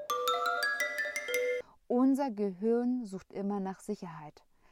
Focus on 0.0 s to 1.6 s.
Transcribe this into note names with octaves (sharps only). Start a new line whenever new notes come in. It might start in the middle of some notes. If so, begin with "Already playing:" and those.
Already playing: D5
B4 D6
E6
F5
F6
D5
G#6
D5 B6
A6
D5
C7
B4
C7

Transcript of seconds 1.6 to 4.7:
unser Gehirn sucht immer nach Sicherheit.